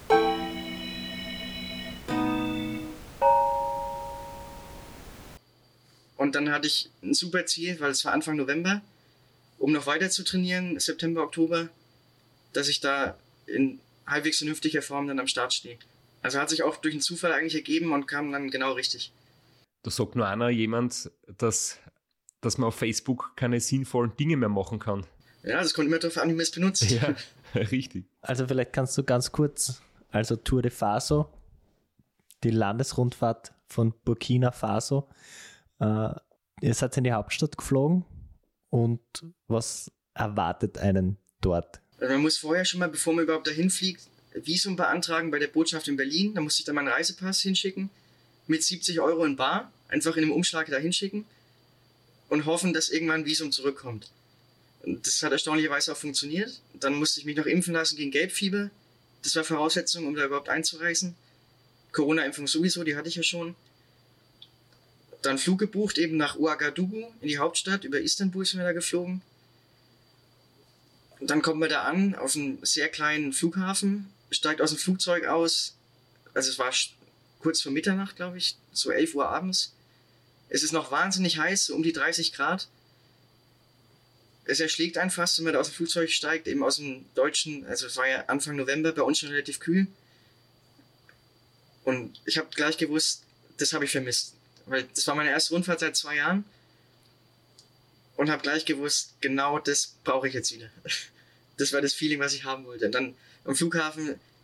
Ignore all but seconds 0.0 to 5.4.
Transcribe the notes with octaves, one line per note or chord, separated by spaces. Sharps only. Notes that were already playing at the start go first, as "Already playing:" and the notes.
F#3 B3 E4 A4 E5 G5 C#6
B2 A3 B3 D#4
C#5 G#5 A#5